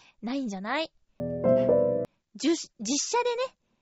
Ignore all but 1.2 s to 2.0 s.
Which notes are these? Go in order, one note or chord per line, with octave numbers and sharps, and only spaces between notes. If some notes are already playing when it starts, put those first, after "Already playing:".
Already playing: E2 B2 D5
C2 B2 C5 E5
B4 D5